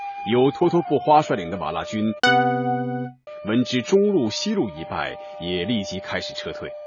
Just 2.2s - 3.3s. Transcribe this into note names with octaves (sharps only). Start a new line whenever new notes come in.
C3 B3 F#5